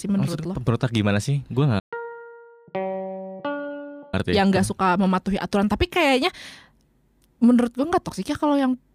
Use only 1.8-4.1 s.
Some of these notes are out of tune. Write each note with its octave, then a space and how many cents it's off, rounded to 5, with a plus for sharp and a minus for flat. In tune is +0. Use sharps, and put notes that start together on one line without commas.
A#4 +10
F#3 +45
D4 -35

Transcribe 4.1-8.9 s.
ngerti. yang nggak suka mematuhi aturan tapi kayaknya menurut gue nggak toksik ya kalau yang